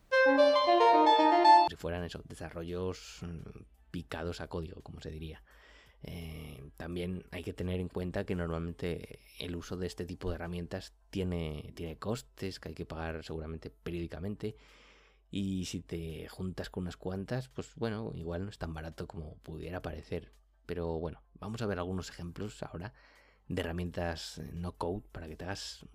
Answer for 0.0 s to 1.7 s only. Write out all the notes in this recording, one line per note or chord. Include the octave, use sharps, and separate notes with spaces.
C5
C#4
D5
C6
F4
A#4
D#4
A5
D#4
F4
A5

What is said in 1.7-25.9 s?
si fueran esos desarrollos mm, picados a código, como se diría. Eh, también hay que tener en cuenta que normalmente el uso de este tipo de herramientas tiene, tiene costes que hay que pagar seguramente periódicamente. Y si te juntas con unas cuantas, pues bueno, igual no es tan barato como pudiera parecer. Pero bueno, vamos a ver algunos ejemplos ahora de herramientas no code para que te hagas